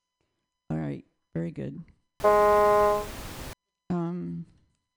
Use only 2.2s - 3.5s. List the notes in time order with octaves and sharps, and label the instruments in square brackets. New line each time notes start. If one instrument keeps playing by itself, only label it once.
[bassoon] G#3